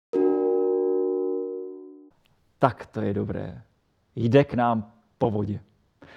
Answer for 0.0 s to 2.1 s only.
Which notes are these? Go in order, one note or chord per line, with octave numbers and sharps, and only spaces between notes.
D4 F#4 A#4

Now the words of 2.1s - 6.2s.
tak to je dobré, jde k nám po vodě.